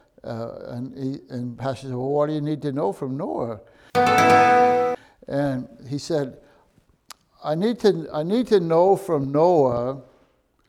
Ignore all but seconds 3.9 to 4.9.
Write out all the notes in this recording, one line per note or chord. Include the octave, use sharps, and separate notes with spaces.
B3
A4
E4
B3